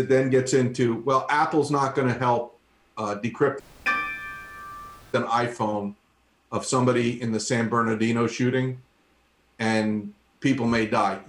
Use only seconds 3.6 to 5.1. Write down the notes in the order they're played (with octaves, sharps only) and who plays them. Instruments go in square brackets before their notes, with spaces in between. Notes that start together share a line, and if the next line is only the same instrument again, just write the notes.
[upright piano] D6 G6 A6 D7 D#7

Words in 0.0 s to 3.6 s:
it then gets into, well, Apple's not going to help uh, decrypt